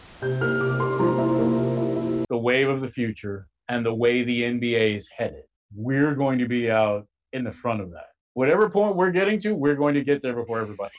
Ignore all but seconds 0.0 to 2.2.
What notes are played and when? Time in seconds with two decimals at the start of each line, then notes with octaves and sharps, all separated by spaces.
0.22 C3 G6
0.41 A#3 F6
0.60 C3 D6
0.79 A#3 C6
0.99 F3 A#5
1.18 E4
1.38 A#3
1.57 C3
1.77 E4
1.96 E4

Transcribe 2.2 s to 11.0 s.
the wave of the future and the way the NBA is headed, we're going to be out in the front of that. Whatever point we're getting to, we're going to get there before everybody